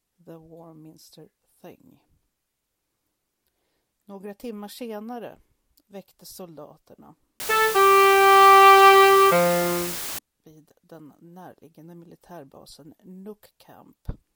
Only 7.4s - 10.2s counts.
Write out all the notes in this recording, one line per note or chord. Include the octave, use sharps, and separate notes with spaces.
A4
G4
F3